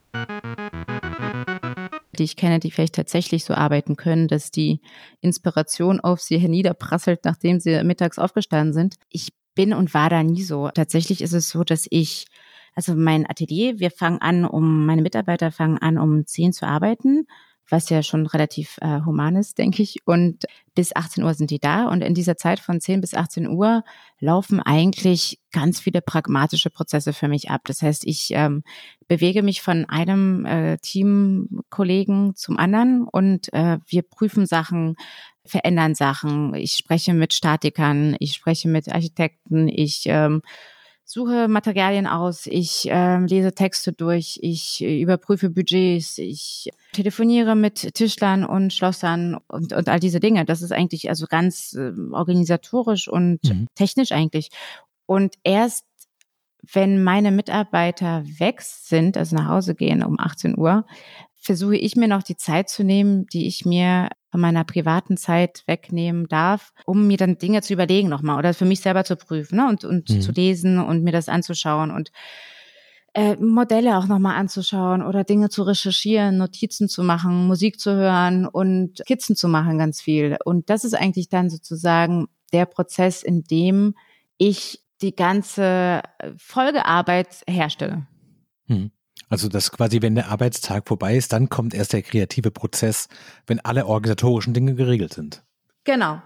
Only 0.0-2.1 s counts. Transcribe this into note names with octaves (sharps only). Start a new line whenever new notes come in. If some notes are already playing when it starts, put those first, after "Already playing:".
A#2 F#5
G#3
A#2
G#3
E2
B2 G#3
E2 F#4
E4
B2 G#3 D#4
B2
F#3 F#4
B2 E4
F#3
D#4